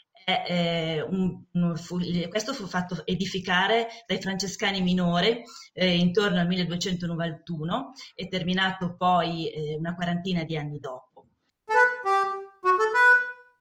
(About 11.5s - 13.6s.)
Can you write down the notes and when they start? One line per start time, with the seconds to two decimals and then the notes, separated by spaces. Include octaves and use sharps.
11.70 A4
11.74 B4
12.05 G4
12.65 F#4
12.79 A4
12.94 B4